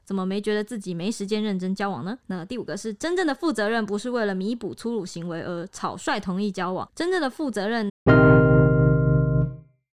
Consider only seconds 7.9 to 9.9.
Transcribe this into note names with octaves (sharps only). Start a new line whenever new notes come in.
A#1 C3 D#3 D#5 C6 F6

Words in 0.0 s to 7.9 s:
怎么没觉得自己没时间认真交往呢？那第五个是真正的负责任，不是为了弥补粗鲁行为而草率同意交往，真正的负责任。